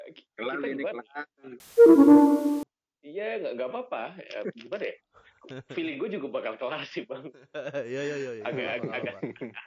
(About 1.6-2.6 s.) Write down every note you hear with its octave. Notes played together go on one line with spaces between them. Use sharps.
A#4
E4
C#4
D4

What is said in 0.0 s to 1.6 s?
kelar kita ini kelar